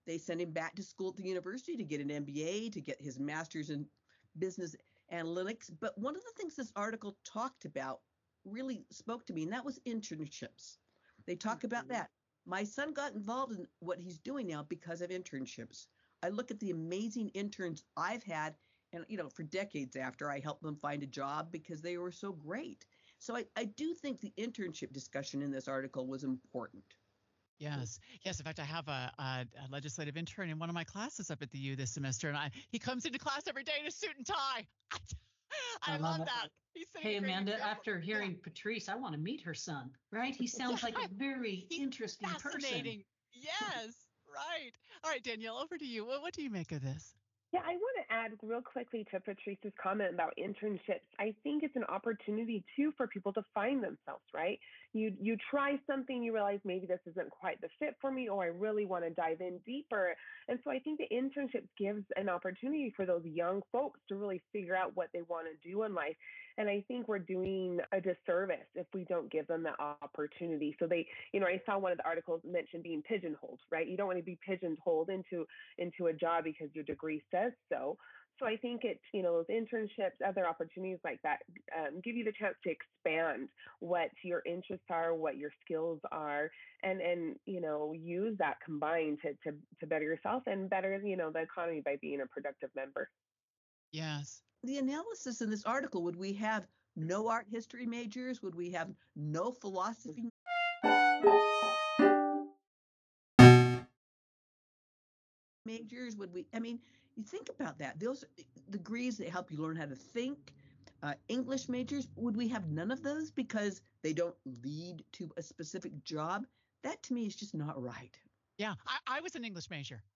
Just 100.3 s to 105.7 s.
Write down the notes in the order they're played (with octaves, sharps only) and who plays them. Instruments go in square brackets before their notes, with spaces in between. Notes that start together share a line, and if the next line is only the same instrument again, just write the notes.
[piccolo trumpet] F5
[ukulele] D4 B4 A5 [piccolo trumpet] F#5
[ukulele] G#4 A5 [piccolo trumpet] D#5
[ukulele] A5
D4 G4
[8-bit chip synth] B2 B3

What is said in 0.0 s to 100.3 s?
They sent him back to school at the university to get an MBA, to get his master's in business analytics. But one of the things this article talked about really spoke to me, and that was internships. They talk mm-hmm. about that. My son got involved in what he's doing now because of internships. I look at the amazing interns I've had, and you know, for decades after I helped them find a job because they were so great. So I, I do think the internship discussion in this article was important. Yes, yes. In fact, I have a, a, a, legislative intern in one of my classes up at the U this semester, and I he comes into class every day in a suit and tie. I, I love that. hey, Amanda, after hearing yeah. Patrice, I want to meet her son. Right? He sounds like a very He's interesting person. Yes, right. All right, Danielle, over to you. What, what do you make of this? Yeah, I want add real quickly to Patrice's comment about internships. I think it's an opportunity too for people to find themselves, right? You you try something, you realize maybe this isn't quite the fit for me, or I really want to dive in deeper. And so I think the internships gives an opportunity for those young folks to really figure out what they want to do in life. And I think we're doing a disservice if we don't give them that opportunity. So they, you know, I saw one of the articles mention being pigeonholed, right? You don't want to be pigeonholed into into a job because your degree says so. So I think it's, you know, those internships, other opportunities like that um, give you the chance to expand what your interests are, what your skills are, and, and you know, use that combined to, to, to better yourself and better, you know, the economy by being a productive member. Yes. The analysis in this article would we have no art history majors? Would we have no philosophy mm.